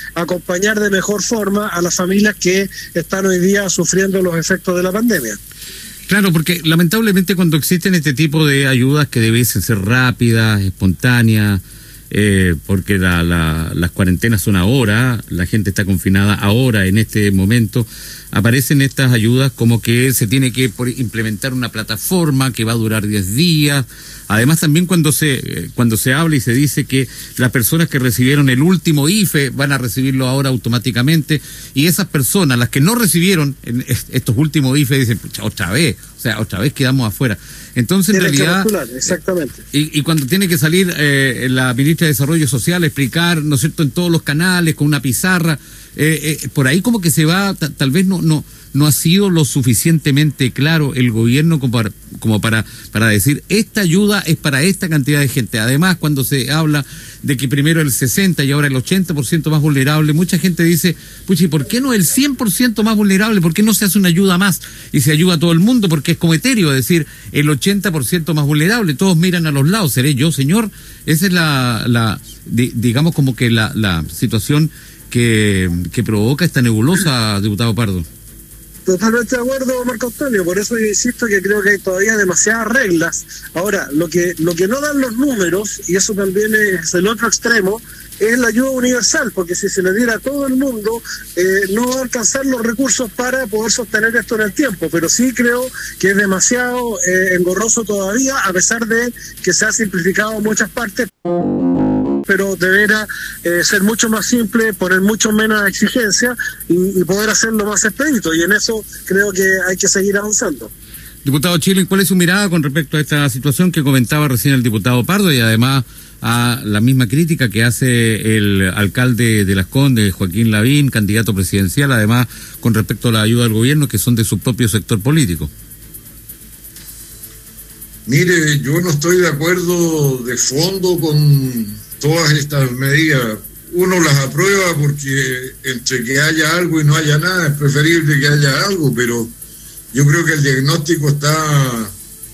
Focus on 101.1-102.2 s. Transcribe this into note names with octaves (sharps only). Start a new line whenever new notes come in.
F3
G1
F2
G#1
C#2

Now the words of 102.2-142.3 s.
pero deberá eh, ser mucho más simple, poner mucho menos exigencia y, poder hacerlo más expedito. Y en eso creo que hay que seguir avanzando. Diputado Chile, ¿cuál es su mirada con respecto a esta situación que comentaba recién el diputado Pardo y además a la misma crítica que hace el alcalde de Las Condes, Joaquín Lavín, candidato presidencial, además con respecto a la ayuda del gobierno que son de su propio sector político. Mire, yo no estoy de acuerdo de fondo con todas estas medidas. Uno las aprueba porque entre que haya algo y no haya nada es preferible que haya algo, pero yo creo que el diagnóstico está